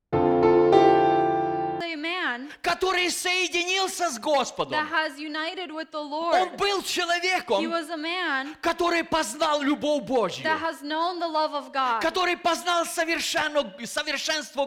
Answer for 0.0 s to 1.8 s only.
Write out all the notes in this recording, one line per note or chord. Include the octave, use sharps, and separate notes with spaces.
F2 D3 F3 F4 A4
F4 A4
E4 G4